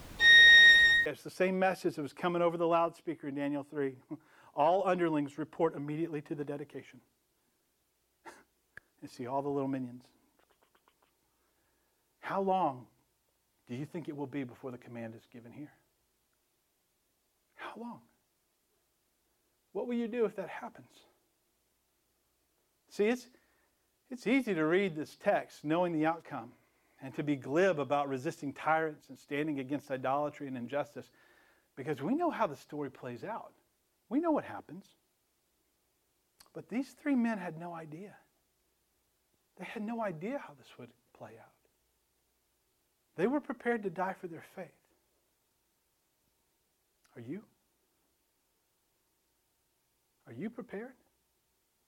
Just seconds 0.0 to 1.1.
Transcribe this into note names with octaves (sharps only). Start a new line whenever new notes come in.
A#6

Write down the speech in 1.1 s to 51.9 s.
It's the same message that was coming over the loudspeaker in Daniel 3. All underlings report immediately to the dedication. and see all the little minions. How long do you think it will be before the command is given here? How long? What will you do if that happens? See, it's, it's easy to read this text knowing the outcome and to be glib about resisting tyrants and standing against idolatry and injustice because we know how the story plays out. We know what happens. But these three men had no idea. They had no idea how this would play out. They were prepared to die for their faith. Are you? Are you prepared?